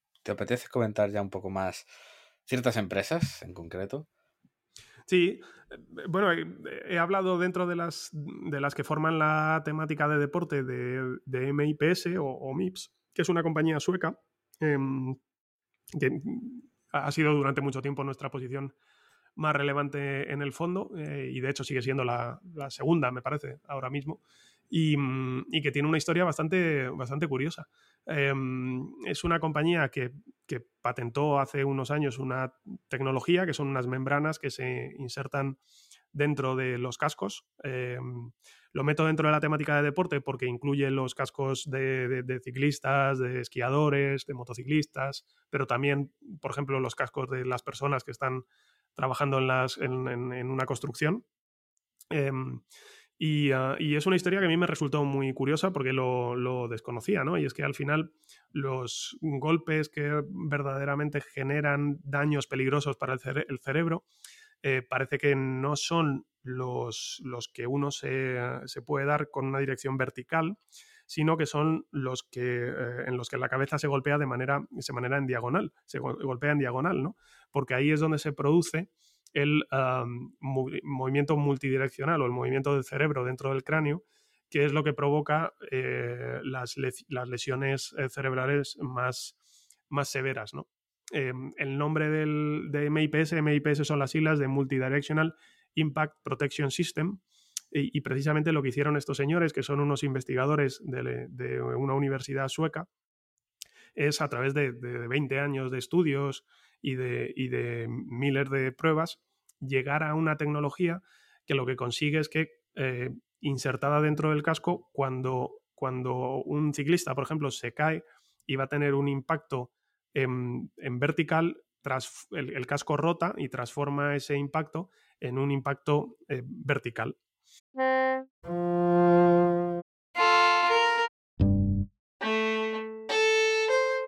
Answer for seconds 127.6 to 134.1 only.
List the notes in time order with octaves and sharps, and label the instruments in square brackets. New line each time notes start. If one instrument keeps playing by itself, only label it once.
[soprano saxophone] C4
[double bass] F3
[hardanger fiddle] F4 A4
A#4
[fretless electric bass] F1 G2 G3
[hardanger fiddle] A3
A4
C5